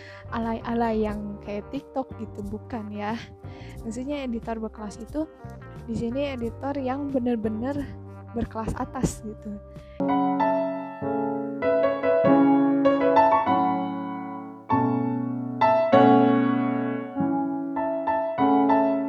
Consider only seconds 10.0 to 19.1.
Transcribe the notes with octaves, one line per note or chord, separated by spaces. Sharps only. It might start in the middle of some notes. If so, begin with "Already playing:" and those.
Already playing: C#3 F#3 C#4
F#5 B5
E5 A5
C#3 A3 C#4
B4 E5
C#5
B4 E5
C#3 E3 C#4 C#5
C#5
B4 E5
E5 A5
A5 C#6
A2 F#3 C#4 F#5 B5
B2 A3 C#4 A5 C#6
E5 A5
B2 A3 C#4 C#5 F#5
E3 C#4
E5 A5
E5 A5
C#3 A3 C#4 F#5 B5
E5 A5